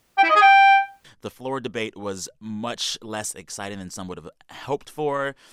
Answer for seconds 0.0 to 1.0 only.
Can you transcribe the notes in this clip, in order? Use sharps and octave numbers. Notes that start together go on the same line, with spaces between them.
G5
E4
D#5
G#4
G5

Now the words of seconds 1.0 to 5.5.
The floor debate was much less exciting than some would have hoped for.